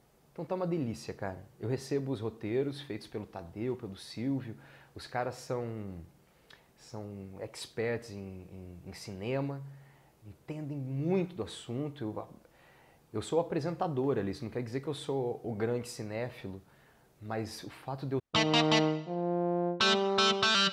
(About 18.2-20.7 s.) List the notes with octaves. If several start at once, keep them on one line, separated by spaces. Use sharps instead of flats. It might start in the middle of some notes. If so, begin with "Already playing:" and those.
D#3 A3
A#3
A3
F3
G3 A3
A3
A3
G3